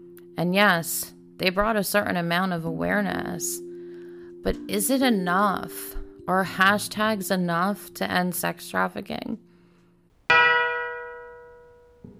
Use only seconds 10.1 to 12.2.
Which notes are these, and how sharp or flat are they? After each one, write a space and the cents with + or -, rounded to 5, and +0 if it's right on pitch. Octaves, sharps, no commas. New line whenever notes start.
B4 -35 E5 -20 G5 +45